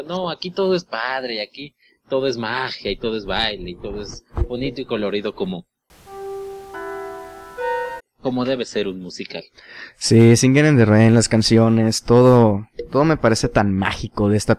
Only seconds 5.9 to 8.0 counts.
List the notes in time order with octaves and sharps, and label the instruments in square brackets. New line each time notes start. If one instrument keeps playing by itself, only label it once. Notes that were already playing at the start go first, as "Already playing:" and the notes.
[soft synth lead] G4
[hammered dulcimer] E4 F#5 A5
[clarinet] B4 [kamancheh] C5 A#5